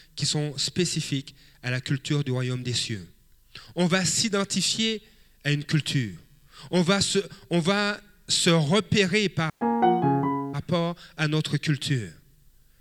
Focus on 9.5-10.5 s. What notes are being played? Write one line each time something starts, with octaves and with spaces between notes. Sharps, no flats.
A#3 G#5
F3 F#5
C#3 G#5
C#3 B5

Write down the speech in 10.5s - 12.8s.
rapport à notre culture.